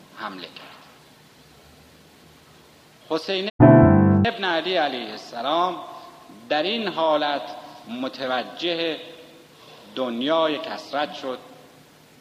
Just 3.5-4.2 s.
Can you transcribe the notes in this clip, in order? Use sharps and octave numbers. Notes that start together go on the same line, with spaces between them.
B2 D3 A3 C4 E4
F#2
G2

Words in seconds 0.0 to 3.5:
حمله کرد. حسین